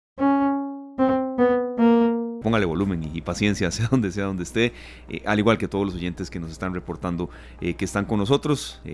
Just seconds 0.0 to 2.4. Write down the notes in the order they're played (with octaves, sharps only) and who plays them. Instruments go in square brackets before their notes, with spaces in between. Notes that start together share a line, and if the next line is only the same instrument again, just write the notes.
[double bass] C#4
C4
B3
A#3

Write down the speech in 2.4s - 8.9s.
Póngale volumen y, paciencia, sea donde sea donde esté, eh, al igual que todos los oyentes que nos están reportando que están con nosotros.